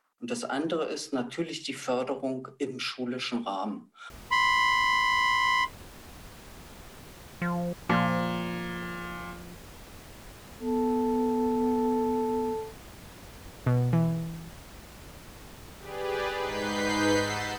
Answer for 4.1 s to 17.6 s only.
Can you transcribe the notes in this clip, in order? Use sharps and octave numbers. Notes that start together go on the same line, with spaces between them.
B5 C6
F3
A#2 F3
B3 A4
B2
E3
G4 G#4 B4 D5
G#2 D#4 B4 G6 B6 C7
F#5 E6 A6